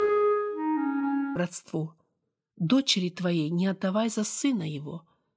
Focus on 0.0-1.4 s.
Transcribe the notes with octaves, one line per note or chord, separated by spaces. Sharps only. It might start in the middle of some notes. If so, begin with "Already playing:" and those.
Already playing: G#4
D#4
C#4
C#4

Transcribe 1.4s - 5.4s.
родство. Дочери твоей не отдавай за сына его,